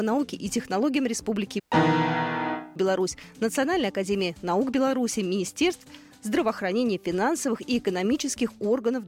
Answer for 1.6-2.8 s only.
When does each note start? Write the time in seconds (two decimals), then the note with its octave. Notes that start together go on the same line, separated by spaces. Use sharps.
1.72 B1 D#3 E3 B3 A#5